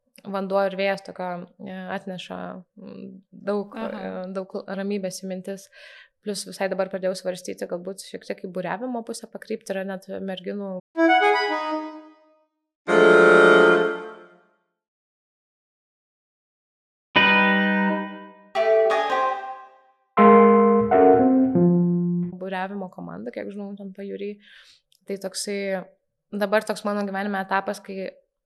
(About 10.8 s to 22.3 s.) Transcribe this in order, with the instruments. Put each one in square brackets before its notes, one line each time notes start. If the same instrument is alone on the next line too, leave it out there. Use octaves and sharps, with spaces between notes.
[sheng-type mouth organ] E4
F#5
G#4
B5
D#4
[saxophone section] F3 F#3 G#3 A3 D4
[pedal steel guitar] G3 D#4 B4
[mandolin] A3 G4
D4 C#5 D#5 G#5
G4 C5
[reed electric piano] G#3 A#4 F5 C6 E6
C#4 F#4 A4 A#4 E5 F#5
C4
F3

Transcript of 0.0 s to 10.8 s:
vanduo ir vėjas tokio atneša daug, Aha. daug ramybės į mintis. Plus visai dabar pradėjau svarstyti, galbūt šiek tiek į būrevimo pusę pakrypti, yra net merginų